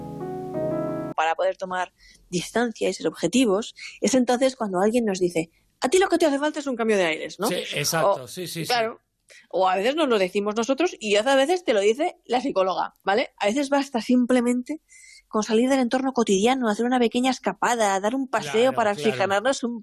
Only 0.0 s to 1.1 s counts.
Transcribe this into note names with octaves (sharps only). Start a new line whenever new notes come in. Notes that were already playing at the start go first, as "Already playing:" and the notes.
Already playing: E2 C#3 E3 G#3 G#4
F#4
E2 C#3 E3 G#3 D#4
E4
E4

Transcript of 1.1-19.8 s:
para poder tomar distancia y ser objetivos, es entonces cuando alguien nos dice, a ti lo que te hace falta es un cambio de aires, ¿no? Sí, exacto, sí, sí, claro. O a veces nos lo decimos nosotros y a veces te lo dice la psicóloga, ¿vale? A veces basta simplemente con salir del entorno cotidiano, hacer una pequeña escapada, dar un paseo para oxigenarnos un